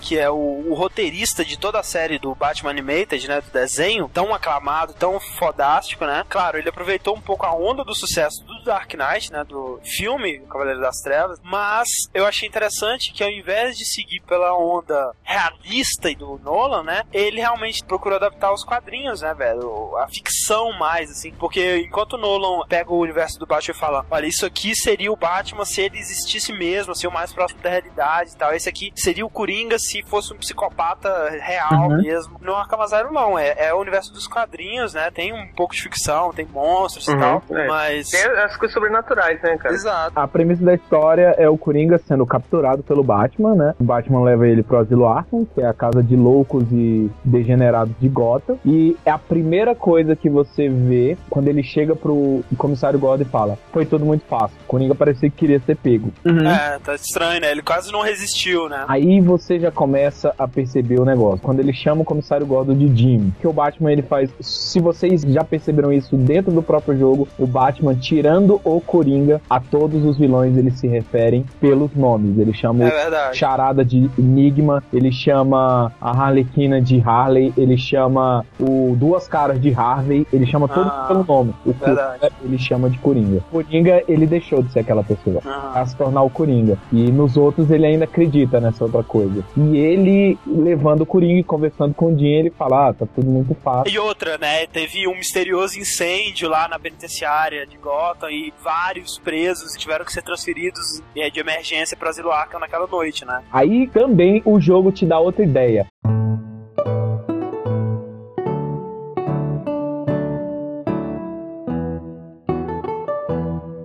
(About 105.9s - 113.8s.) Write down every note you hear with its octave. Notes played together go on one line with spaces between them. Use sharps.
A2 A3
D5
A2 A3 B4
E4
F#4
A4
A2 A3 B4
F#4
D2 D3 F#3 A3 A4
F#4
D2 D3 F#3 A3 E4
D4
D2 D3 F#3 A3 D4
D2 D3 F#3 A3 E4
E2 E3 B3
E2 E3 B3 F#4
A4
F#4
A4
D5
E2 E3 B3 B4